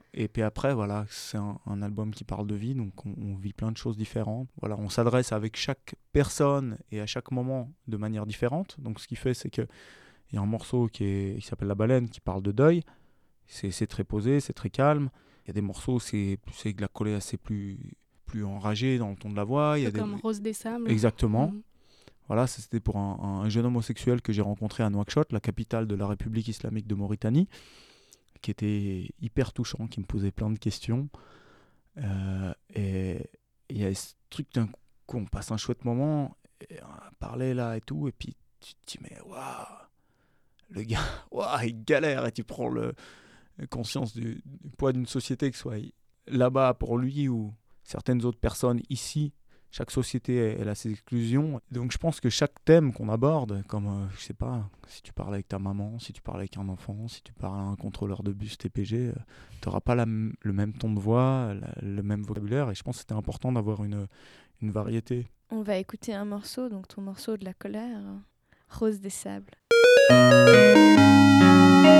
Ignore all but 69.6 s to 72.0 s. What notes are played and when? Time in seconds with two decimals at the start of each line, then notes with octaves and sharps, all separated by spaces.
69.71 A#4
69.84 B4
69.97 C#5
70.09 B2 D#5
70.31 C#5
70.47 A#4
70.53 G#3 B4
70.75 D#4
70.97 G#2 C#4
71.41 F#3
71.84 D#4